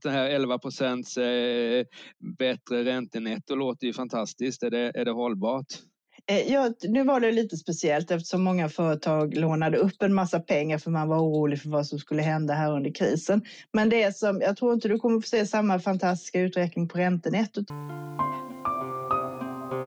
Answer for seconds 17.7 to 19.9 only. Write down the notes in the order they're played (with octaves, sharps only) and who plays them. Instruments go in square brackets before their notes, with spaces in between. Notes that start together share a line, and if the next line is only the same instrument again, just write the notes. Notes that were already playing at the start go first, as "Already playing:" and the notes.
Already playing: [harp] D3
F4
[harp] C4 [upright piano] C6
[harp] C4
[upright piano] D6
[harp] C3
[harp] C3 [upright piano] D#6
[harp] C4
C3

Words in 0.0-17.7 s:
Det här 11 procents eh, bättre räntenetto låter ju fantastiskt. Är det, är det hållbart? Eh, ja, nu var det lite speciellt eftersom många företag lånade upp en massa pengar för man var orolig för vad som skulle hända här under krisen. Men det som, jag tror inte du kommer få se samma fantastiska utveckling på räntenettot